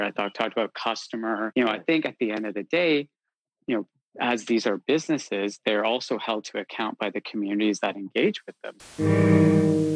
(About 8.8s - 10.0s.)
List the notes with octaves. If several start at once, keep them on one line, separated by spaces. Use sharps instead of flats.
G#2 D#3 E3 G3